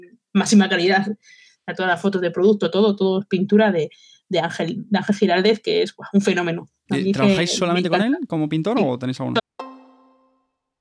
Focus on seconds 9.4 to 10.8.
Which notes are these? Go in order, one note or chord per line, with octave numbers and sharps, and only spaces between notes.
C4 C5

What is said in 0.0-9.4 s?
máxima calidad. A todas las fotos de producto, todo, todo es pintura de, de Ángel, de Ángel Giraldez, que es un fenómeno. ¿Trabajáis solamente con él como pintor o tenéis alguno?